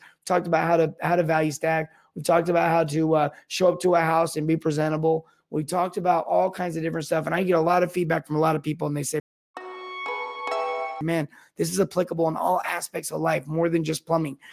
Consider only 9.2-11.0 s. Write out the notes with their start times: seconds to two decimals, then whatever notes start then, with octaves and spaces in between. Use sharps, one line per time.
9.57 F#4 C#6
10.06 G#4 B4 A5
10.47 G#4 B4 E5 G5